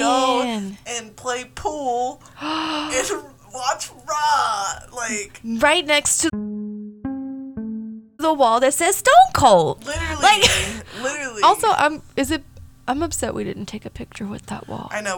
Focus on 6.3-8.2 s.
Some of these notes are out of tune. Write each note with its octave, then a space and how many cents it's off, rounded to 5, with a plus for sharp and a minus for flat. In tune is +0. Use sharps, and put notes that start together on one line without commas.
G#3 +15
C4 +40
A3 +5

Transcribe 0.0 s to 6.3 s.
go and play pool and watch Raw? Like, right next to